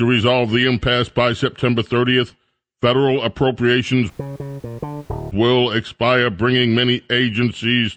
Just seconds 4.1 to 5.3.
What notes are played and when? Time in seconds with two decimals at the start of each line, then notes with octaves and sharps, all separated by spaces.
4.19 C#3
4.40 C#3
4.64 A#2
4.82 D3
5.09 D1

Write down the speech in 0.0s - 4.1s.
resolve the impasse by September 30th, federal appropriations